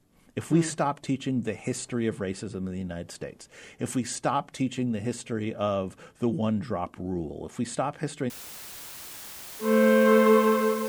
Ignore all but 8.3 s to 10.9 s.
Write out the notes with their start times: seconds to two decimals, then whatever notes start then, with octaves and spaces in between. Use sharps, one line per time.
9.62 A3 C5